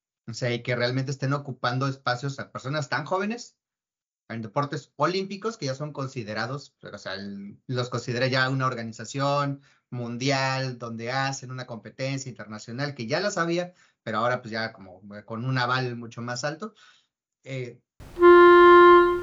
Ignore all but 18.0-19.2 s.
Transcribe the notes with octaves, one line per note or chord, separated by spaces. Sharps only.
F4